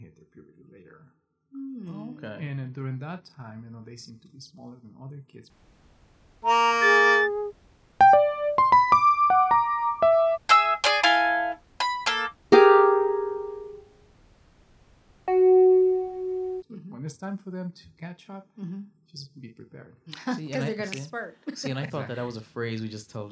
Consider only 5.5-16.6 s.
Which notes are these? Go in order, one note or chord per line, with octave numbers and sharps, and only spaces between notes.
A#3 A#5
G#4 A6
G5
D5
C6
B5
D6
F#5
A#5
E5
G#4 E5 E6
G#4 D5 G#5
E4 A4 F5 G#5
B5
A#3 A4
G4 G#4 A#4
F#4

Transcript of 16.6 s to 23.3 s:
But Mm-hmm. when it's time for them to catch up, just be prepared. Because and I- they're going to see- spurt. See, and I thought that that was a phrase we just told